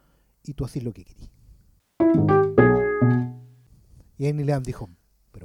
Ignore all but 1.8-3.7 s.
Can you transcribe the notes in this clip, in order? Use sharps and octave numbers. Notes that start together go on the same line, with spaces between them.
E4
G#2 D#3
G4
B1 G#4
B2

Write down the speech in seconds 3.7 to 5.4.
Y ahí Neil Adams dijo,